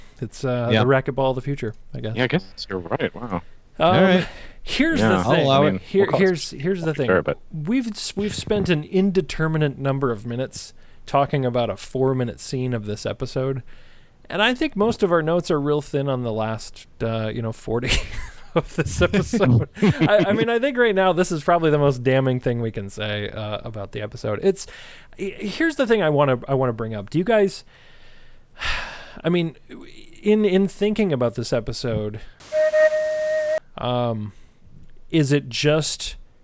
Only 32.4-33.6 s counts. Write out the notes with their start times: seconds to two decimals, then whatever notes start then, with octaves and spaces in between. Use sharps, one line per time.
32.53 D#5
32.72 D#5
32.91 D#5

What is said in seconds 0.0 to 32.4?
It's uh, Yeah. the racquetball of the future, I guess. Yeah, I guess you're right. Wow. Um, right. Here's Yeah, the I'll thing. allow it. Here, We'll call it here's here's the thing. Sure, but We've we've spent an indeterminate number of minutes talking about a four minute scene of this episode, and I think most of our notes are real thin on the last uh, you know forty of this episode. I, I mean, I think right now this is probably the most damning thing we can say uh, about the episode. It's here's the thing I want to I want to bring up. Do you guys? I mean, in in thinking about this episode,